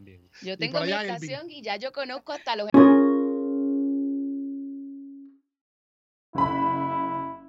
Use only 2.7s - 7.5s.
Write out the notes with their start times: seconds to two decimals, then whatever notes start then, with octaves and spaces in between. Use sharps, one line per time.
2.74 C#4 F4 G#4 A#4
6.35 F#1 E4 B5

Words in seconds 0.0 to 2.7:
Yo tengo mi estación y ya yo conozco hasta los